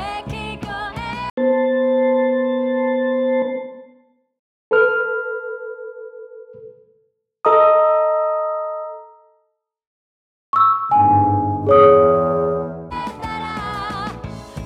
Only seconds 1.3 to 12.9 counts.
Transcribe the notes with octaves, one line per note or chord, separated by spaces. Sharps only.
B3 C5 A5
A4 B4 F6
A4 D#5 A#5 D#6
C#6 E6
G1 G#2 G#5
E2 G#4 C#5 D#6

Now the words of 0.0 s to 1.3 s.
聞こえ